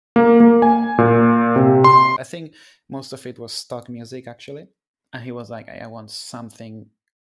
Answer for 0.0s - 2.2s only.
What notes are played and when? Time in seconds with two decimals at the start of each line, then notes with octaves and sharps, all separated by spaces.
0.16 A#3
0.40 A#3
0.62 G#5
0.98 A#2
1.56 C3
1.84 C6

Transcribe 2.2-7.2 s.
I think most of it was stock music, actually. And he was like, I want something